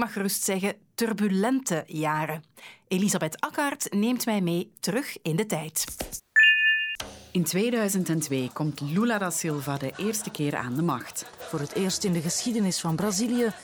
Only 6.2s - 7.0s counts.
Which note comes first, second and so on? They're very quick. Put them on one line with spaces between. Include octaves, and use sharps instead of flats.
A6 D#7 F7